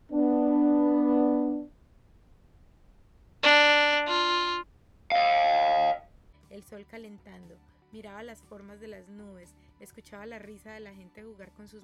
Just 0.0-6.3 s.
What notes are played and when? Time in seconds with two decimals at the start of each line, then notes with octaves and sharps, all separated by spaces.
0.12 B3 D4
3.43 D4
4.08 F4
5.12 D#5 F5